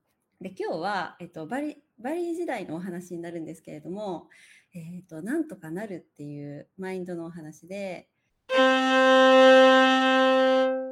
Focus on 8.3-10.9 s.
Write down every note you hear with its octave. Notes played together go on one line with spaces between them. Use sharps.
C4 C5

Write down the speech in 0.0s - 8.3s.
で、今日は、えっと、バリ、バリ時代のお話になるんですけれども、えっと、なんとかなるっていうマインドのお話で、